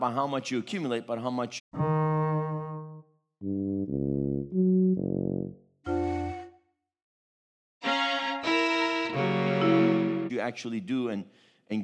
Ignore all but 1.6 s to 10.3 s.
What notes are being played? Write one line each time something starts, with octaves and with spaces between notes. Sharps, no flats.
D#3
G2
C#2
F#3
F#1
F2 D4 F4 C5 F#5
C#4 F5 A#5
E4 A#4 E6
C#3 F#3 G3 A#3
E4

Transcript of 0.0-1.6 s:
by how much you accumulate, but how much